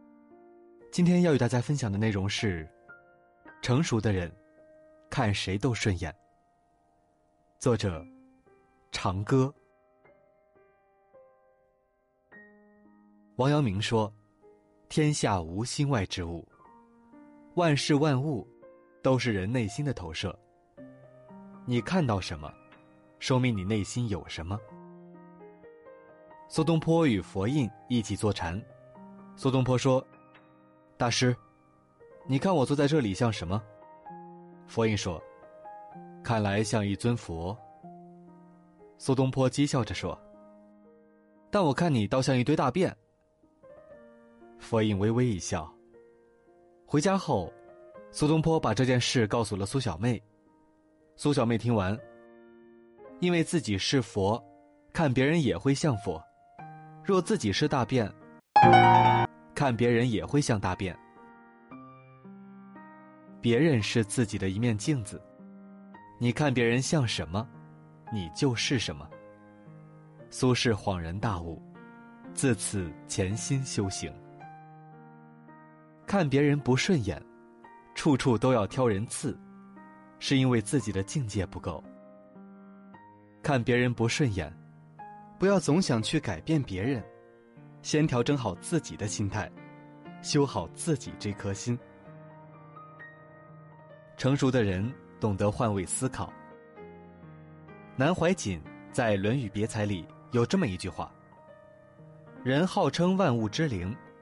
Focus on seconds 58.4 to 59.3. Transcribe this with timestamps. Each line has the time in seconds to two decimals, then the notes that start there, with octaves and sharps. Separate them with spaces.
58.56 G#5
58.62 A#1 A#2 F3 G5
58.73 F#5
58.83 A#5
58.94 A5
59.05 A5